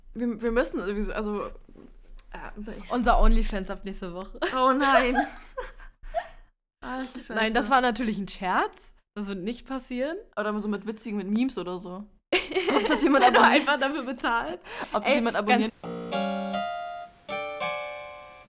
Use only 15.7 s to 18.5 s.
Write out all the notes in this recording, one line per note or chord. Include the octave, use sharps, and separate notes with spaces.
A#1
G3 C#4 F5
D#5 F5 B5
D4 A4 G5
C5 D5 F#5 G#5 A5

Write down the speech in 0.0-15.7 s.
Wir, wir müssen sowieso, also. Unser OnlyFans ab nächste Woche. Oh nein. Scheiße. Nein, das war natürlich ein Scherz. Das wird nicht passieren. Oder so mit witzigen, mit Memes oder so. Ob das jemand abonniert. einfach dafür bezahlt. Ob das Ey, jemand abonniert.